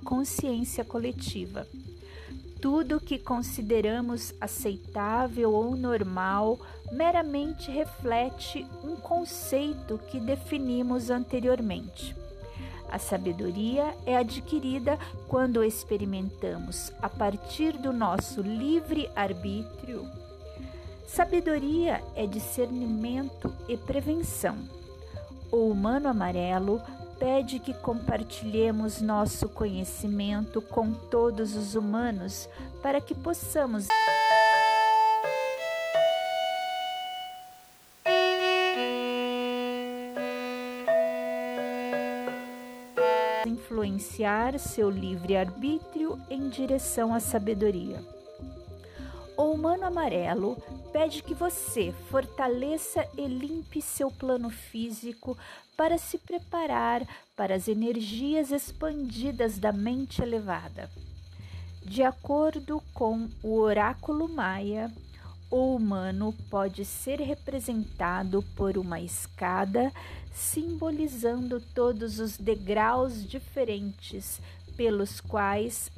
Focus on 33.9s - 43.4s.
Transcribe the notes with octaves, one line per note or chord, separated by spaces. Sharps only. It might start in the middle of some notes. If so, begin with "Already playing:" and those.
Already playing: A4
D5
E5
D5
C5 D5
E5
E5 F#5
F#4 E5
F#4
B3
B3 D5
B3 E5
D5
D5
C5
A3 B4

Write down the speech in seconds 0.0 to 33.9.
consciência coletiva. Tudo que consideramos aceitável ou normal meramente reflete um conceito que definimos anteriormente. A sabedoria é adquirida quando experimentamos a partir do nosso livre arbítrio. Sabedoria é discernimento e prevenção. O humano amarelo pede que compartilhemos nosso conhecimento com todos os humanos para que possamos